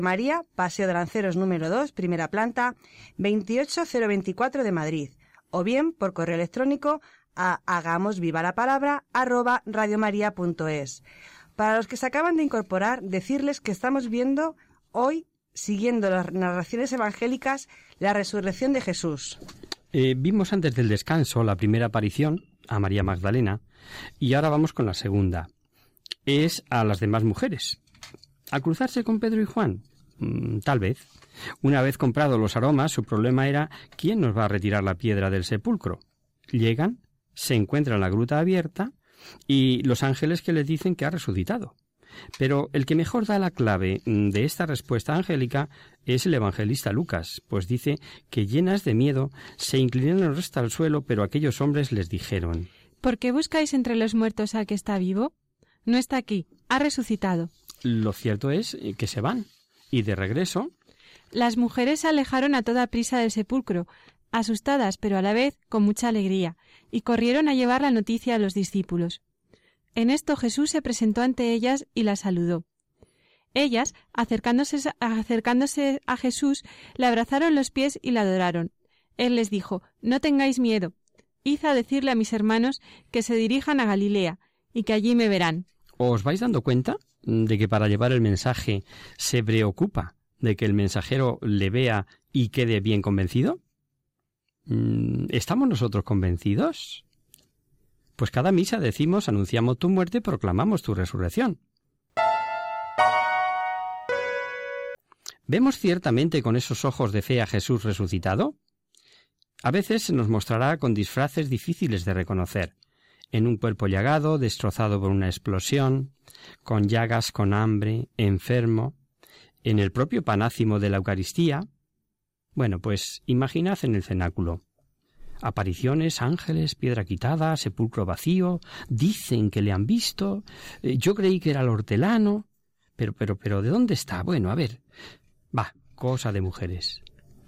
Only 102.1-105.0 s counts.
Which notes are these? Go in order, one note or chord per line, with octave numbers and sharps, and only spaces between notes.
E5 F5 A5
D#5 F#5 A#5 C#6
B4 C#5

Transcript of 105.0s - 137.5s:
¿Vemos ciertamente con esos ojos de fe a Jesús resucitado? A veces se nos mostrará con disfraces difíciles de reconocer, en un cuerpo llagado, destrozado por una explosión, con llagas, con hambre, enfermo, en el propio panácimo de la Eucaristía. Bueno, pues imaginad en el cenáculo apariciones, ángeles, piedra quitada, sepulcro vacío, dicen que le han visto, eh, yo creí que era el hortelano, Pero, pero, pero, ¿de dónde está? Bueno, a ver. Va, cosa de mujeres.